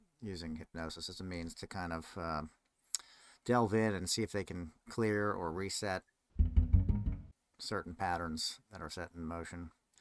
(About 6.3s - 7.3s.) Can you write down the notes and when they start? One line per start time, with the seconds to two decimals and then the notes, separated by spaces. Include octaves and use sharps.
6.39 E2
6.56 E2
6.73 F#2
6.89 G#2
7.06 F#2